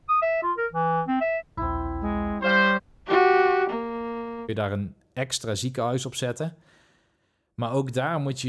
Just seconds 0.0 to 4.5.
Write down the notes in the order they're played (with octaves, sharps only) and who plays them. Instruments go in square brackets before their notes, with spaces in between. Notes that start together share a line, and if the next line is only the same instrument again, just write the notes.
[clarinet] D#6
E5
F4
A#4
E3
C4
E5
[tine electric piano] A#1 D#2 [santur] C4 E4
[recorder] G#3
[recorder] G3 [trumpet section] C5 [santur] C#5 F5 G5
[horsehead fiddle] F#4 G4
A#3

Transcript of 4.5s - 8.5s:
je daar een extra ziekenhuis op zetten. Maar ook daar moet je